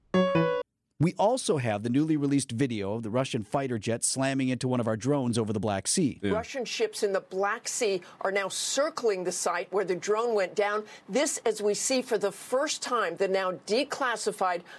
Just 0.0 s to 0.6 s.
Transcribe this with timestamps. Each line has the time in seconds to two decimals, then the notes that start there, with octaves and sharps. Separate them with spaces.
0.14 F#3 C#5
0.35 E3 B4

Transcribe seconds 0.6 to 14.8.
We also have the newly released video of the Russian fighter jet slamming into one of our drones over the Black Sea. Russian ships in the Black Sea are now circling the site where the drone went down. This, as we see for the first time, the now declassified,